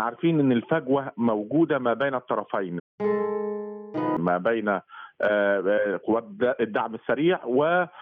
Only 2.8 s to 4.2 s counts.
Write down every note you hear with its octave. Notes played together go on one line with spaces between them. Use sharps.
G#3 A4
D#3 F3 B3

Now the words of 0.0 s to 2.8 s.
عارفين إن الفجوة موجودة ما بين الطرفين